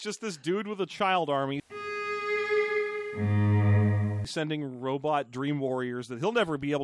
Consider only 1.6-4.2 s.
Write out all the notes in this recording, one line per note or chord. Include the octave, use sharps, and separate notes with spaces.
G#4
G#2